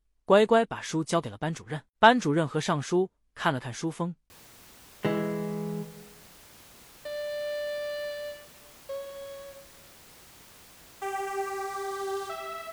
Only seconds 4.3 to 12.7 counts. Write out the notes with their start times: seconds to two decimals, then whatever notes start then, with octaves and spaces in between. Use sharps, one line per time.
5.05 E3 G#3
7.06 D5
8.89 C#5
11.02 G4
12.29 E5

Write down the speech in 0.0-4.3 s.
乖乖把书交给了班主任。班主任和尚书看了看书封，